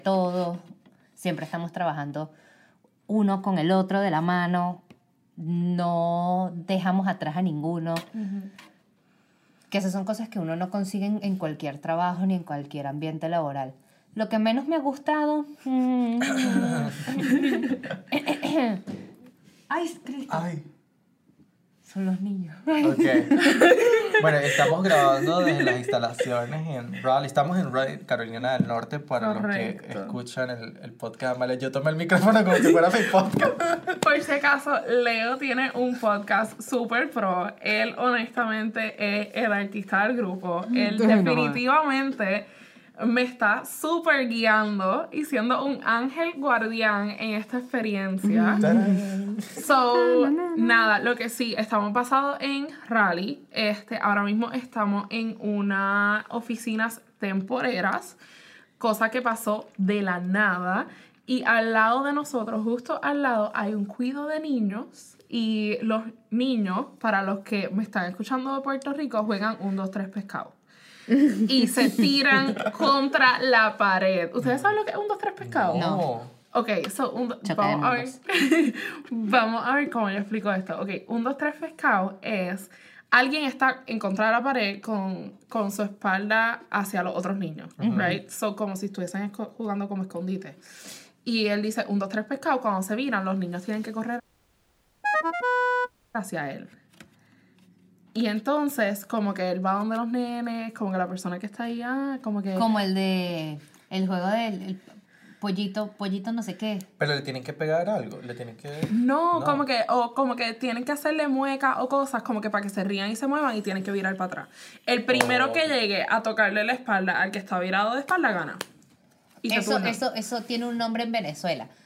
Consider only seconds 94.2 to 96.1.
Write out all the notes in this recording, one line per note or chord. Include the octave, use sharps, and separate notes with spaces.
G#5
D#5
E4
F5
B4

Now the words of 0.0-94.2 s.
todos. Siempre estamos trabajando uno con el otro de la mano. No dejamos atrás a ninguno. Que esas son cosas que uno no consigue en, en cualquier trabajo ni en cualquier ambiente laboral. Lo que menos me ha gustado. mm, Ay, Cristo. Ay. Son los niños. Ok. bueno, estamos grabando desde las instalaciones en Raleigh. Estamos en Raleigh, Carolina del Norte, para los que escuchan el, el podcast. Vale, yo tomé el micrófono como si fuera mi podcast. Por si acaso, Leo tiene un podcast super pro. Él, honestamente, es el artista del grupo. Él definitivamente me está súper guiando y siendo un ángel guardián en esta experiencia. So, nada, lo que sí, estamos basados en Raleigh. Este, ahora mismo estamos en unas oficinas temporeras, cosa que pasó de la nada. Y al lado de nosotros, justo al lado, hay un cuido de niños. Y los niños, para los que me están escuchando de Puerto Rico, juegan un, dos, tres pescado. Y se tiran contra la pared. ¿Ustedes saben lo que es un, dos, tres pescado? No. Ok, so, un, vamos, a ver, vamos a ver cómo yo explico esto. Ok, un, dos, tres pescado es alguien está en contra de la pared con, con su espalda hacia los otros niños, right? So, como si estuviesen jugando como escondite. Y él dice, un, dos, tres pescado, cuando se viran, los niños tienen que correr